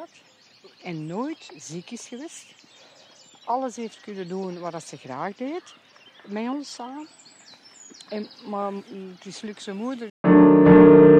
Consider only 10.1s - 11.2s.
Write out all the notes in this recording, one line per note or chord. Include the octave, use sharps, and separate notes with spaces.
D#3 F#3 A3 D4
D#3 F#3 A3 D4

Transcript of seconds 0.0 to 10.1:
had. En nooit ziek is geweest. Alles heeft kunnen doen wat ze graag deed. Met ons samen. En, maar het is luxe moeder,